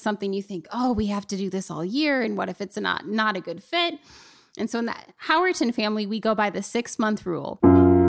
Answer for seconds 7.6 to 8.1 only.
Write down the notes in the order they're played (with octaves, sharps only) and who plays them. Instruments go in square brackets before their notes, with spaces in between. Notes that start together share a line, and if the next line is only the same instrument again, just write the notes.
[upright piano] F#2 [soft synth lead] F4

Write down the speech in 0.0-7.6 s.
something, you think, oh, we have to do this all year. And what if it's not, not a good fit? And so in the Howerton family, we go by the six month rule.